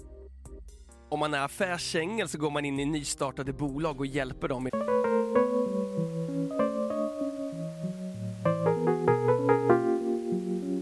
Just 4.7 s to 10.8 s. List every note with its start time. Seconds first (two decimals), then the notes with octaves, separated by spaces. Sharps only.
4.73 A3 C#5
4.81 D5
4.88 B4 C#5
5.04 A3 A#4 C5
5.35 B3 B4 C#5
5.66 G3
5.97 E3
6.29 C#4
6.51 D#5
6.59 A3 C5 D5
6.90 D4 C#5 D#5
7.21 C#4
7.53 E3
7.83 F#3
8.14 A2
8.46 E3 C5 D5
8.66 G#4 A#4
8.77 B3
8.87 F#4 G#4
9.08 B2 G#4 A#4
9.28 A4 B4
9.39 C#4
9.49 G#4 A#4
9.70 A#3 F4 G4
10.01 A#3
10.32 F#3
10.62 C#4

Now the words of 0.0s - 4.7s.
Om man är affärsängel så går man in i nystartade bolag och hjälper dem i